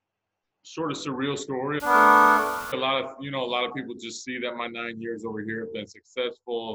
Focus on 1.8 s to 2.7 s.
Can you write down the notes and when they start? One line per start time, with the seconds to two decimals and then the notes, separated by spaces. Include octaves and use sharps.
1.81 D4
1.85 B3
1.89 A#4
1.94 A3